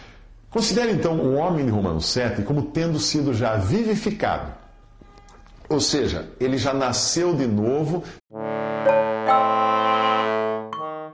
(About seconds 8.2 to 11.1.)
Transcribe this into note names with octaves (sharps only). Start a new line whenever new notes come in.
A2 D3
C#5 A5
C4 D#5 G5 E6
A3
D#3 C#6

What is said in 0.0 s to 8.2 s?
Considere então o homem de Romanos 7 como tendo sido já vivificado. Ou seja, ele já nasceu de novo,